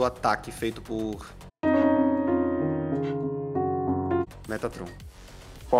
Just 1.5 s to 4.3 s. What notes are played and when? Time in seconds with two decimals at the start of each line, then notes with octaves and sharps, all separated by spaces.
1.63 F2 D#4
1.73 C#4
1.82 D#4
1.95 F2
2.27 F2 F4
2.59 D#3
2.92 C#3
3.23 C#3
3.55 F#2 F#4
3.87 F#2
4.11 F4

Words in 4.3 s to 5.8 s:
Metatron. Com